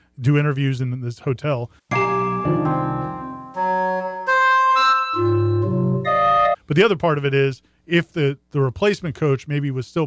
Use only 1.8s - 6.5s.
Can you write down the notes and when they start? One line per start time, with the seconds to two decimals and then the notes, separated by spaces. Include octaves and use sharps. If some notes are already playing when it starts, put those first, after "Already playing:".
1.91 B1 G4 F5 G#5 A#5 D6 C7
2.45 C2 D#3 F3 D4
2.65 C4
3.56 F#3
4.27 C5
4.76 E6
5.15 G#2 F4
5.64 C3 F#3
6.05 D5 D#5 F5 D#6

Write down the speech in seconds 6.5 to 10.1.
But the other part of it is if the the replacement coach maybe was still